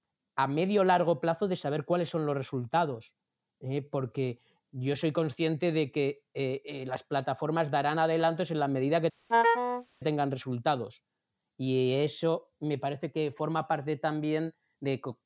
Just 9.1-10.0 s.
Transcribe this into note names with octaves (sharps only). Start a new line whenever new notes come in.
A#3
A#4
B3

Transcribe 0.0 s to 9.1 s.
a medio largo plazo de saber cuáles son los resultados, ¿eh? porque yo soy consciente de que eh, eh, las plataformas darán adelantos en la medida que